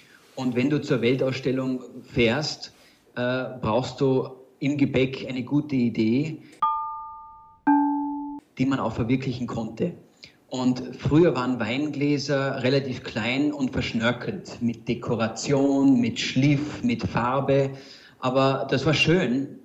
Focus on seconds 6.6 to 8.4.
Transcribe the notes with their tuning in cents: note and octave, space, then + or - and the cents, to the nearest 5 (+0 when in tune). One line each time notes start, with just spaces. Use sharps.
A5 +15 D6 +45
D4 -40 A5 -15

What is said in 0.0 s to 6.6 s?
Und wenn du zur Weltausstellung fährst, äh, brauchst du im Gepäck eine gute Idee,